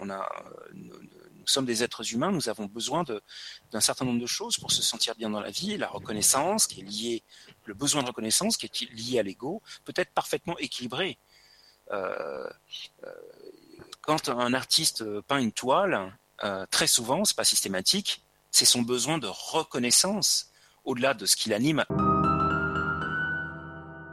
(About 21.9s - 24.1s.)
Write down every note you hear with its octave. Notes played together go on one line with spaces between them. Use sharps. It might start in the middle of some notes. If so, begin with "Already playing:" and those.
Already playing: E2 C3 D#3 G3
D#6
E6
E6
F6
F6
F#6